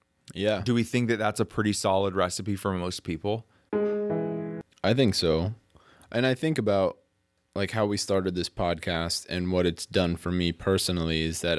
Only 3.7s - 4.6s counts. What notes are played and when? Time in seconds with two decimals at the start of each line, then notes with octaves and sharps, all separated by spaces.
3.73 G#3
4.10 E3